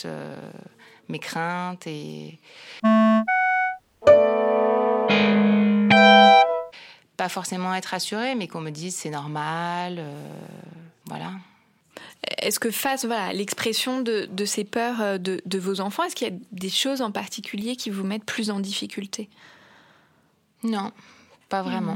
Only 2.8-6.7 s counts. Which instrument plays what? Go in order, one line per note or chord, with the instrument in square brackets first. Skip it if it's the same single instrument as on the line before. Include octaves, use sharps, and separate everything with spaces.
[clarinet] A3
F#5
[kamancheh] A3 B3 [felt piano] D5
[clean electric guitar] G#3 A#4 G#5
[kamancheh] B4 E5 [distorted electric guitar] G5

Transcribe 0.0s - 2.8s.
euh, mes craintes et